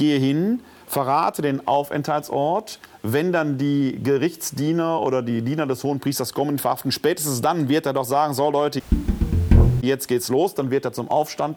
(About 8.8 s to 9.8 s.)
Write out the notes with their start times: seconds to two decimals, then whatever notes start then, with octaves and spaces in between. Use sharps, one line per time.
8.92 D4
9.08 G#3
9.21 D#3
9.32 F2
9.51 D#1
9.64 B2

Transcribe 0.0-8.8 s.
gehe hin, verrate den Aufenthaltsort, wenn dann die Gerichtsdiener oder die Diener des Hohen Priesters kommen, verhaften, spätestens dann wird er doch sagen, so Leute,